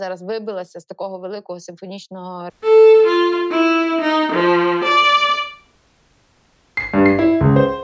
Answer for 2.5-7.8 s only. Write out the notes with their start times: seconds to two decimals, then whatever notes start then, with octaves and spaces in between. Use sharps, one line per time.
2.64 A4
3.06 F4
3.51 E4
4.01 D#4
4.32 F3
4.84 D5
6.77 C7
6.94 G2
7.06 C7
7.19 E4
7.41 C#2
7.56 C5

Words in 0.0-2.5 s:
зараз вибилася з такого великого симфонічного